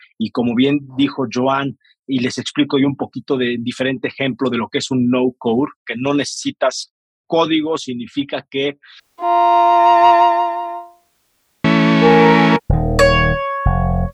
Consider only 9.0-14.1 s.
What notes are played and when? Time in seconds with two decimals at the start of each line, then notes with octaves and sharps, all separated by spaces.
9.21 F4 A#5
11.64 E3 A3 C#4
12.01 A#4 G#5
12.69 D#1 D#3
12.99 C#5
13.65 F1